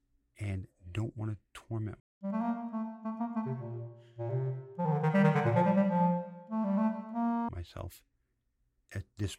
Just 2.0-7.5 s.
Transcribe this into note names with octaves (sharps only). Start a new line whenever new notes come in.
G3
A3
A#3
A3
A3
A#3
A3
C3
A#2
A#2
C3
F3
D#3
D3
D#3
G3
D#3
D3
A#2
F3
G3
G3
F3
A3
G3
A3
A#3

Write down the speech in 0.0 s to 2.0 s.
and don't want to torment